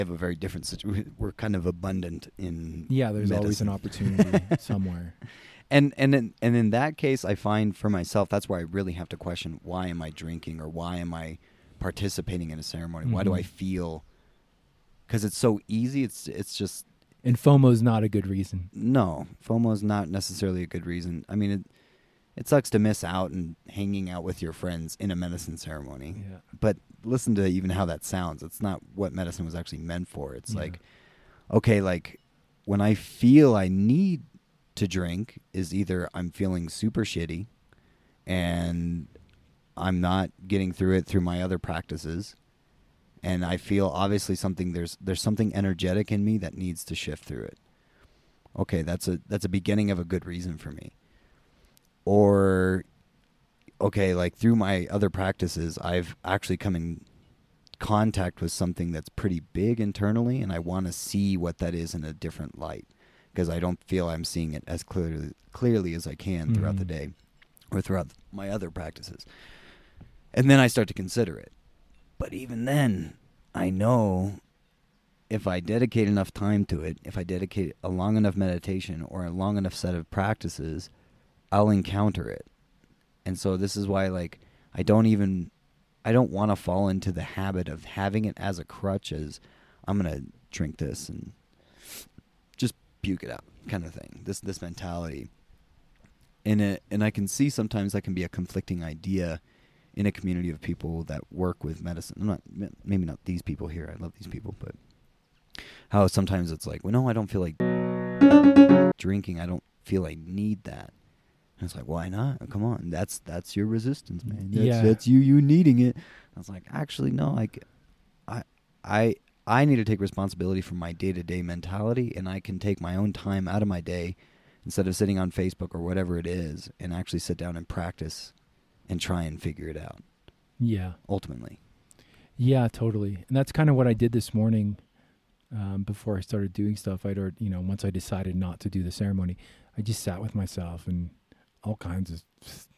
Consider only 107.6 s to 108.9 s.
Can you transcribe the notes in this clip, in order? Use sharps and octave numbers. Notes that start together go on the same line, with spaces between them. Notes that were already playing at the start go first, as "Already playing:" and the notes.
Already playing: B2 F#3
C#4
D4
C#4
C#4
C#3 F#3 C#4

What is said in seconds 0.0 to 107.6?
have a very different situation. We're kind of abundant in yeah. There's medicine. always an opportunity somewhere. And and in, and in that case, I find for myself that's where I really have to question: Why am I drinking, or why am I participating in a ceremony? Mm-hmm. Why do I mm-hmm. feel? Because it's so easy. It's it's just. And FOMO is not a good reason. No, FOMO is not necessarily a good reason. I mean, it it sucks to miss out and hanging out with your friends in a medicine ceremony. Yeah. But listen to even how that sounds. It's not what medicine was actually meant for. It's yeah. like, okay, like when I feel I need to drink is either I'm feeling super shitty and I'm not getting through it through my other practices and I feel obviously something there's there's something energetic in me that needs to shift through it. Okay, that's a that's a beginning of a good reason for me. Or okay, like through my other practices, I've actually come in contact with something that's pretty big internally and I want to see what that is in a different light because I don't feel I'm seeing it as clearly clearly as I can throughout mm-hmm. the day or throughout my other practices. And then I start to consider it. But even then, I know if I dedicate enough time to it, if I dedicate a long enough meditation or a long enough set of practices, I'll encounter it. And so this is why like I don't even I don't want to fall into the habit of having it as a crutch as I'm going to drink this and just puke it out kind of thing. This this mentality. And it and I can see sometimes that can be a conflicting idea in a community of people that work with medicine. I'm not maybe not these people here. I love these people, but how sometimes it's like, well, no, I don't feel like